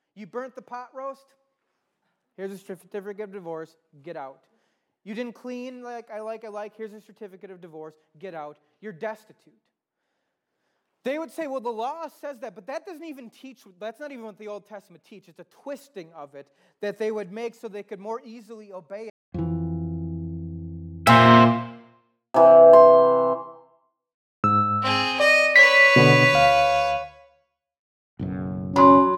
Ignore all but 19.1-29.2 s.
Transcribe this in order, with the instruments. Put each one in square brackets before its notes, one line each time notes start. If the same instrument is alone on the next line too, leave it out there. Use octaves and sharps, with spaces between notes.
[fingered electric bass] F2 E3
[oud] A#2 [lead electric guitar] C5 E5
[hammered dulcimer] C3 E3
C6
[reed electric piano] G#2 E6
[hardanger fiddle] C4 G#4
[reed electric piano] D5 [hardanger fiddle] D#5
[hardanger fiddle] B4 C#5 [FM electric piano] B6
[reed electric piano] B2 D3 B3
D2 F5
[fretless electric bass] F#1 B1 F#2
[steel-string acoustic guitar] F#3 [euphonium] C#4 [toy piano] B5 C6